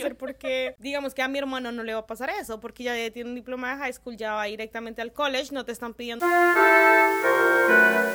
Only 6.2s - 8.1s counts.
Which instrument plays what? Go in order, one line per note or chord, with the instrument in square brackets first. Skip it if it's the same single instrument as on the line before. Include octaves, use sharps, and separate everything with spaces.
[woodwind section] F4
E4 G4 A4
C2 C3 F4 A#4 C5 C#6
F#2 A3 B4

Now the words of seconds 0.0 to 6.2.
hacer porque digamos que a mi hermano no le va a pasar eso porque ya tiene un diploma de high school ya va directamente al college no te están pidiendo